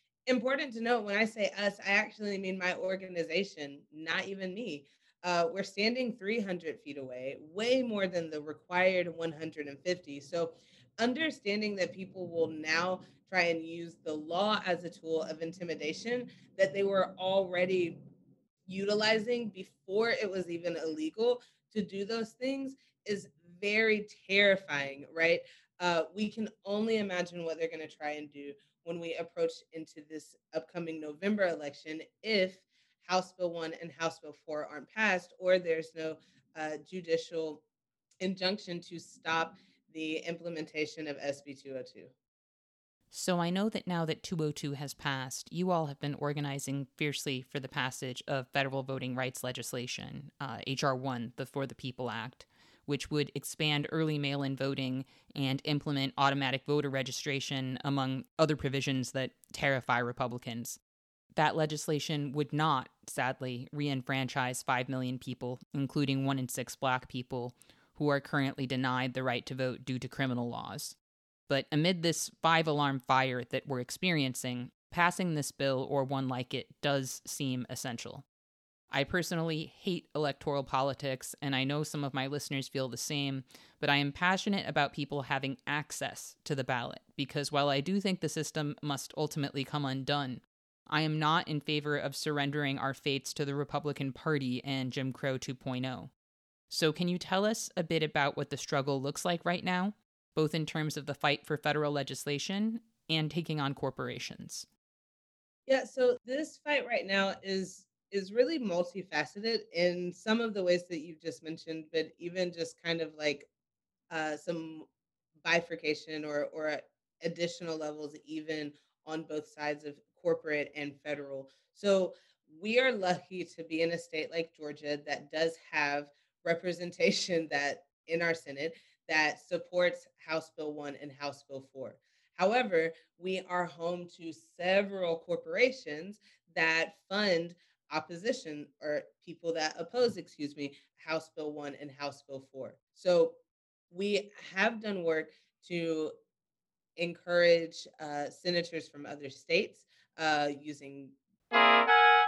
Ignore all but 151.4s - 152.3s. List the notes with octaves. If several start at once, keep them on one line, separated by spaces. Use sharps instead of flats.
A#3 C4 E4 G#4 A#4 D5
A#4 E5 F#5 G#5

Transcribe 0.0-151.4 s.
Important to note when I say us, I actually mean my organization, not even me. Uh, we're standing 300 feet away, way more than the required 150. So, understanding that people will now try and use the law as a tool of intimidation that they were already utilizing before it was even illegal to do those things is very terrifying, right? Uh, we can only imagine what they're going to try and do when we approach into this upcoming November election if House Bill 1 and House Bill 4 aren't passed, or there's no uh, judicial injunction to stop the implementation of SB 202. So I know that now that 202 has passed, you all have been organizing fiercely for the passage of federal voting rights legislation, uh, H.R. 1, the For the People Act, which would expand early mail in voting and implement automatic voter registration, among other provisions that terrify Republicans. That legislation would not, sadly, re enfranchise 5 million people, including one in six black people, who are currently denied the right to vote due to criminal laws. But amid this five alarm fire that we're experiencing, passing this bill or one like it does seem essential. I personally hate electoral politics, and I know some of my listeners feel the same, but I am passionate about people having access to the ballot because while I do think the system must ultimately come undone, I am not in favor of surrendering our fates to the Republican Party and Jim Crow 2.0. So, can you tell us a bit about what the struggle looks like right now, both in terms of the fight for federal legislation and taking on corporations? Yeah, so this fight right now is is really multifaceted in some of the ways that you've just mentioned, but even just kind of like uh, some bifurcation or or additional levels even on both sides of corporate and federal. So we are lucky to be in a state like Georgia that does have representation that in our Senate that supports House Bill 1 and House Bill 4. However, we are home to several corporations that fund opposition or people that oppose, excuse me, House Bill 1 and House Bill 4. So we have done work to encourage uh, senators from other states uh, using